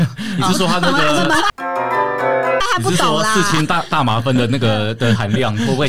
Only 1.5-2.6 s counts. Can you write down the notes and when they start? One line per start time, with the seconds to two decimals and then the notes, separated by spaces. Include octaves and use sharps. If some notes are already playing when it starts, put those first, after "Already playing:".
1.58 F3 C4
1.75 B2 A#4 D#5
1.91 D3 G4 A5 B5
2.18 C3 F3 C#5 F#5
2.43 B3 B4 E5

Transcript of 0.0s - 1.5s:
你是说它那个？